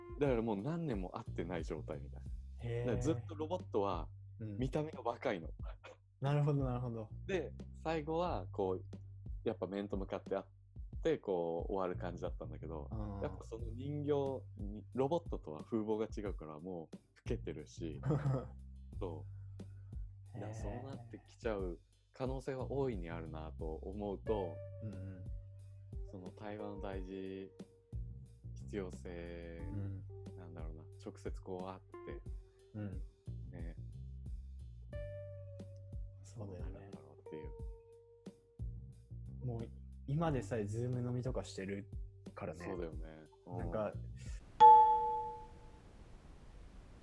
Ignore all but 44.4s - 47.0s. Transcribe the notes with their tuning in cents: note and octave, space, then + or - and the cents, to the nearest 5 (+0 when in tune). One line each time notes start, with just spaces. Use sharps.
A#4 +35 A5 -25